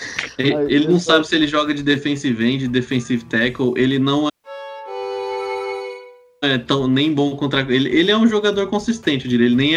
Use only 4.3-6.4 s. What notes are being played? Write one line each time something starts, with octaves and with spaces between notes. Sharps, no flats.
A4 C#5
G4 B4 C#7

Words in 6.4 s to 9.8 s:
é tão nem bom contra ele, ele é um jogador consistente, eu diria, ele nem